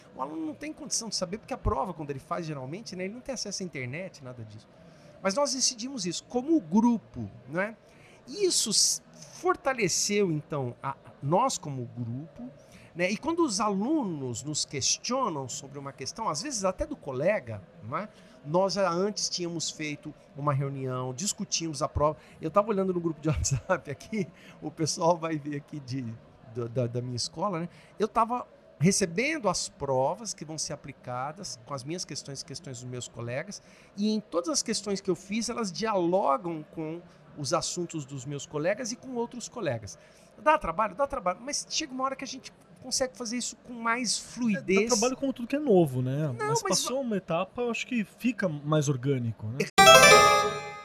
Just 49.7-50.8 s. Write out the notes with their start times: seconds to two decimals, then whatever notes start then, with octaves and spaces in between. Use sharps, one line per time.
49.78 G4
49.86 E5
49.95 C5
50.03 D5
50.11 G#4